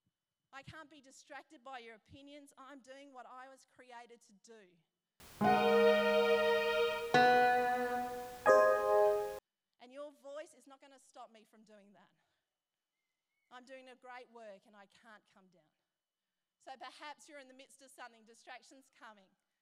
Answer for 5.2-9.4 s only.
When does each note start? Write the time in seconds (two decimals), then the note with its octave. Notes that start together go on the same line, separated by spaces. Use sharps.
5.41 G#3 A#4 D#5 F#5
7.14 B3
8.46 G#4 C5 D#5 G#5